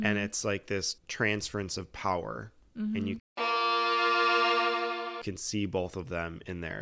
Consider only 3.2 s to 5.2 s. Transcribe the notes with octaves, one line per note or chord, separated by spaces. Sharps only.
A#3 F4